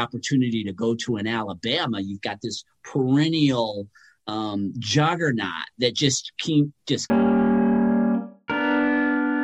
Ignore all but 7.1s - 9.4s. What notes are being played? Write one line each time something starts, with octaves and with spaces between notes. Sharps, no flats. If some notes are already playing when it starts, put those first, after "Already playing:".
Already playing: G3 A#3 C#4
B3 D4 A#4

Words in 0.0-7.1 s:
opportunity to go to an Alabama. You've got this perennial um, juggernaut that just keep just